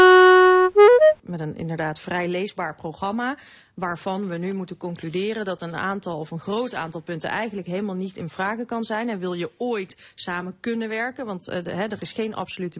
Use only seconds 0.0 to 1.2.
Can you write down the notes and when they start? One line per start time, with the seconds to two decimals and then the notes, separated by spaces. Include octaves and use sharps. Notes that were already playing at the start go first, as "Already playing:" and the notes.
Already playing: F#4
0.76 G#4
0.88 B4
1.00 D#5